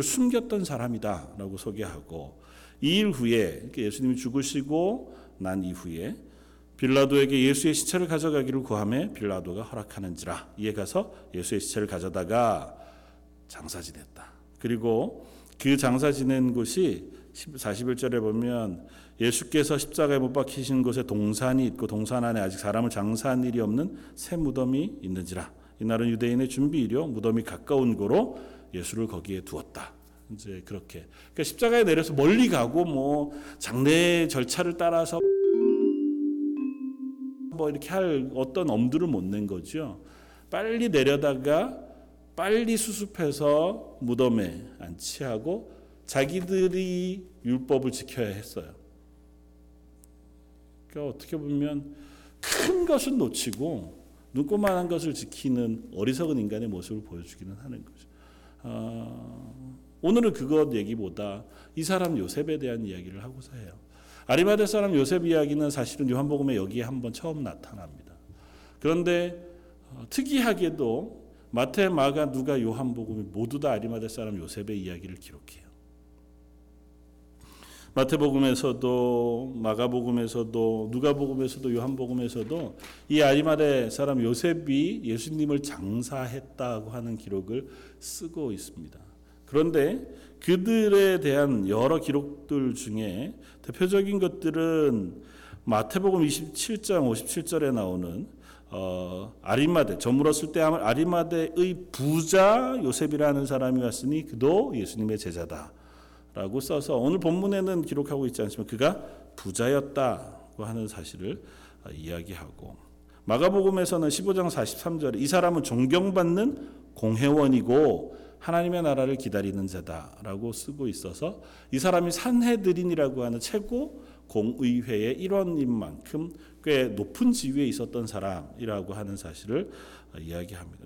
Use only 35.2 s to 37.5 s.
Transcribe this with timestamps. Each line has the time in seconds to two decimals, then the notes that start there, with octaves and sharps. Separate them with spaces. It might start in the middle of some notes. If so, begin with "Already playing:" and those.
Already playing: G4
35.44 F4
35.54 A#3
35.61 C4
35.69 D4
35.81 D4
36.57 C4